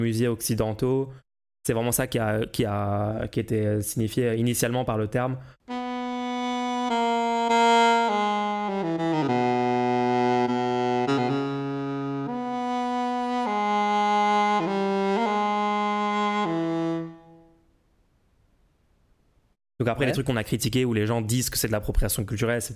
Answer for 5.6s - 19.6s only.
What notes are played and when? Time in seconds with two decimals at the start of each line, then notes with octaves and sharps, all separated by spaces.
5.70 B3
6.90 A#3
7.49 A#3
8.09 G#3
8.69 G3
8.83 E3
8.98 E3
9.13 D#3
9.22 C#3
9.28 B2
10.48 B2
11.07 C#3
11.18 B2
11.29 C#3
12.28 B3
13.46 G#3
14.60 E3
14.67 G3
15.17 A#3
15.26 G#3
16.45 E3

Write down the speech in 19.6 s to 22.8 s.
Donc après, Ouais. les trucs qu'on a critiqués où les gens disent que c'est de l'appropriation culturelle, c'est